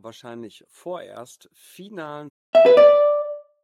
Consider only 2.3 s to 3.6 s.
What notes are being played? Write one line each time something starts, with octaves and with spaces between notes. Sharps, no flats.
E5
B4
D5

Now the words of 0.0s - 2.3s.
wahrscheinlich vorerst finalen